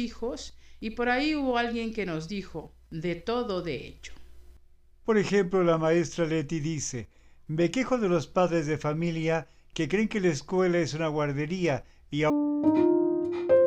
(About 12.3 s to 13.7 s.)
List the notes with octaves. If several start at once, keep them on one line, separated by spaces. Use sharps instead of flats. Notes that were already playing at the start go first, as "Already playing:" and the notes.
Already playing: D4
D#4
F4
C5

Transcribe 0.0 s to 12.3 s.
hijos y por ahí hubo alguien que nos dijo, de todo de hecho. Por ejemplo, la maestra Leti dice, me quejo de los padres de familia que creen que la escuela es una guardería y a